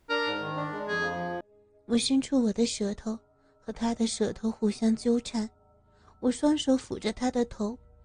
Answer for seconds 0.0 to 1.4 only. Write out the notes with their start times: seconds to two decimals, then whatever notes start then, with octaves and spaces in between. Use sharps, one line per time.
0.10 D4 A#4
0.26 G#2
0.41 D#3
0.56 D4
0.72 G#3
0.87 F2 G#4
1.02 F3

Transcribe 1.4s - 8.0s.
我伸出我的舌头，和他的舌头互相纠缠。我双手抚着他的头，